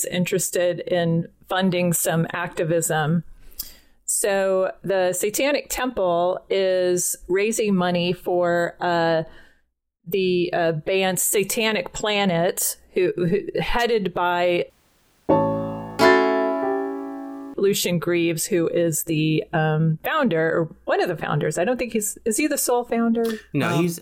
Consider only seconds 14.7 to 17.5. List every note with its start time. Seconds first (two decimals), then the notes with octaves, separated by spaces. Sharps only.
15.29 A1 C#5 A5
15.99 A3 C#4 E4 F#4 C6 A6
16.62 G4